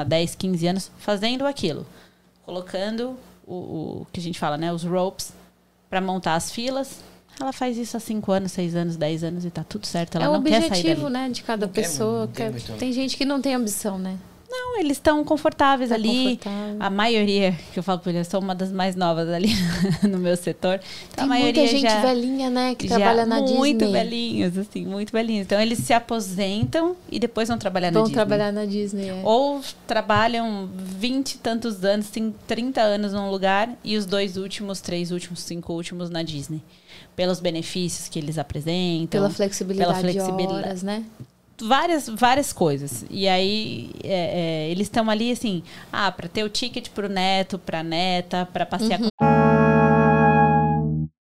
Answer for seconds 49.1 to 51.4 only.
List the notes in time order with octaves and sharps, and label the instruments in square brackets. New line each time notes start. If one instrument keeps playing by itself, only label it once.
[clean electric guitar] D#2 [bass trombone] A3 [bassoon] C#4 [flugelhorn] G#5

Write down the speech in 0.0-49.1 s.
10, 15 anos fazendo aquilo. Colocando o, o que a gente fala, né? Os ropes para montar as filas. Ela faz isso há 5 anos, 6 anos, 10 anos e tá tudo certo. Ela é o não quer sair objetivo, dali. né, de cada Não quer pessoa. quer- muito. Tem gente que não tem ambição, né? Não, eles estão confortáveis Tá ali. confortável. A maioria, que eu falo por eles, eu sou uma das mais novas ali no meu setor. Então, Tem a maioria muita gente já, velhinha, né, que trabalha na muito Disney. velhinhos, assim, muito velhinhos. Então eles se aposentam e depois vão trabalhar na Vão Disney. trabalhar na Disney. é. Ou trabalham 20 e tantos anos, tem 30 anos num lugar e os dois últimos, três últimos, cinco últimos na Disney. Pelos benefícios que eles apresentam. pela flexibilidade, pela flexibilidade. de horas, né? Várias, várias coisas. E aí é, é, eles estão ali assim, ah, para ter o ticket pro neto, pra neta, para passear Uhum.